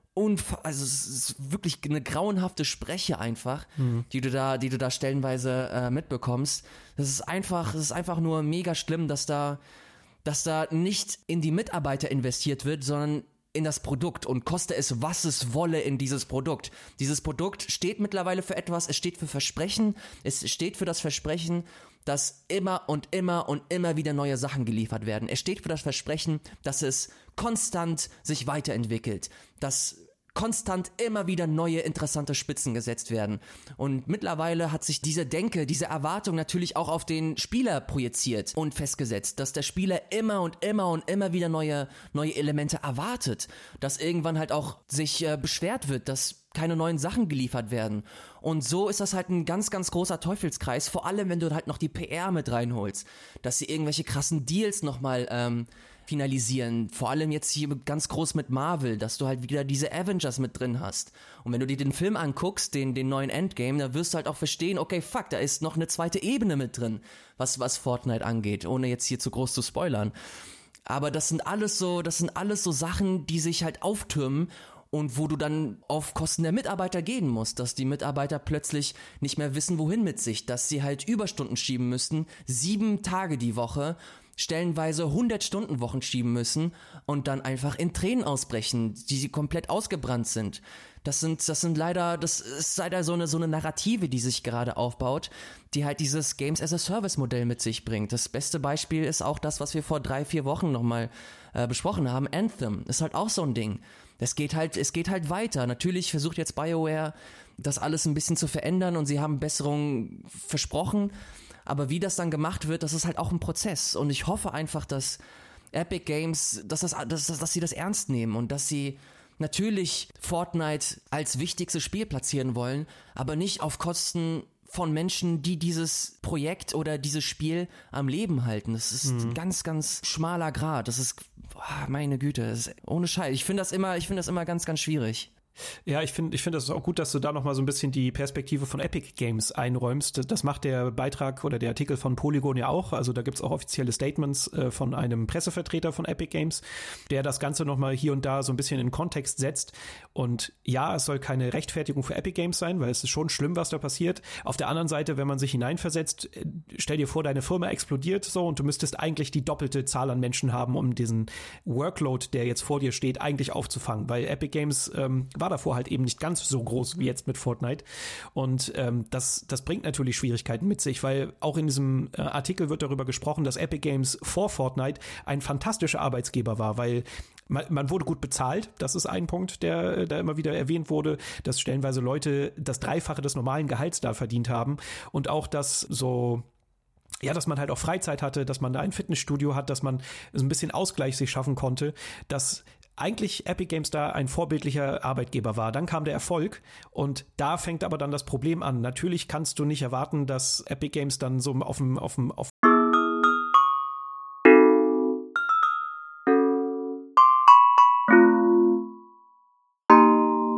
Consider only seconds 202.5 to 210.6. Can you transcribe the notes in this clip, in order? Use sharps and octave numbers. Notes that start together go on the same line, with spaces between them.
B3 E4 G#4 D6 E6
D#6 F6
D#6 F6
C#6 D#6
C4 D#4 F#4 A4
F6
E6
D#6 F6
C#4 F#4 A4
C6 D6
B5 C#6
B5 C#6
A3 C4 F4
A#3 D#4 G4 A#5 C6